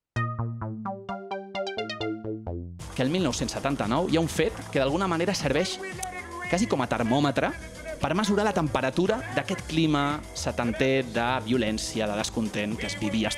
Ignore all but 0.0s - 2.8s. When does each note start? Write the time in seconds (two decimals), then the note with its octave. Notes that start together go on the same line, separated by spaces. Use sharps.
0.16 A#2 D#5
0.39 A#2
0.62 A2
0.85 G3
1.09 G3 F5
1.31 G3 G5
1.55 G3 F5
1.67 G5
1.77 A2 F5
1.90 D#5
2.00 A2 F5
2.24 A2
2.47 F2